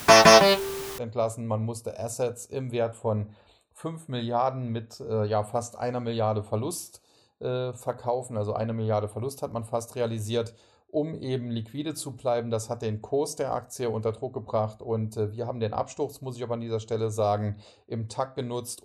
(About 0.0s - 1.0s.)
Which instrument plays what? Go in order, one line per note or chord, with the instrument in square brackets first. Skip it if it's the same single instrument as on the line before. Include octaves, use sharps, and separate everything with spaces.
[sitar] A2 A3
A2 A3
G3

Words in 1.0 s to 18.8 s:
entlassen. Man musste Assets im Wert von 5 Milliarden mit äh, ja, fast einer Milliarde Verlust äh, verkaufen. Also eine Milliarde Verlust hat man fast realisiert um eben liquide zu bleiben. Das hat den Kurs der Aktie unter Druck gebracht und äh, wir haben den Absturz, muss ich aber an dieser Stelle sagen, im Takt genutzt,